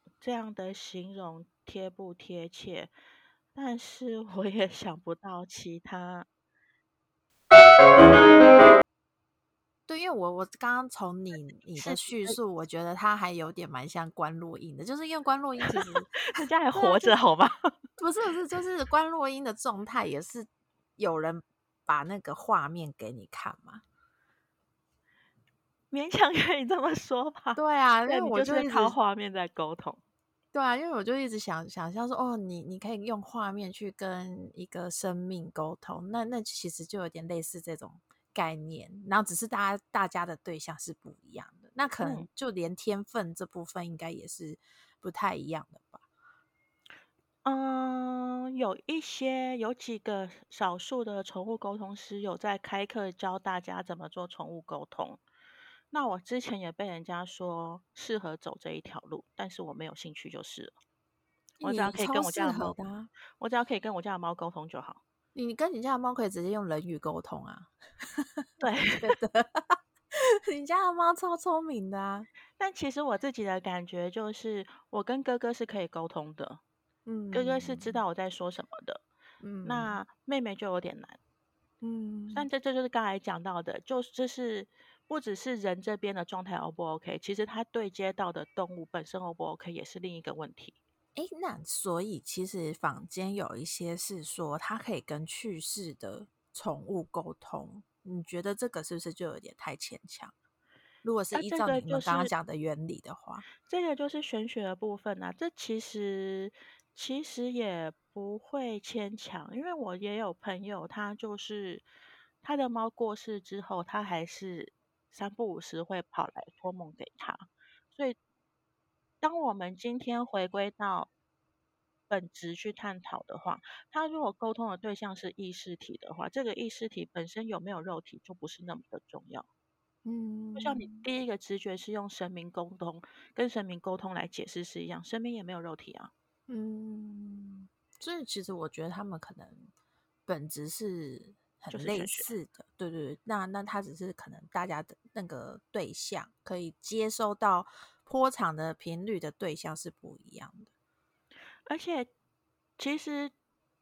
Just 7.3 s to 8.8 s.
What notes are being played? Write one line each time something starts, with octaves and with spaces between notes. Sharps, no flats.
E5 F#5
C#3 C5 C#5
E2 C#4
G#3 D#4
C4
C3 G#3 D4 E4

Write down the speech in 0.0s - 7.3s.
这样的形容贴不贴切，但是我也想不到其他。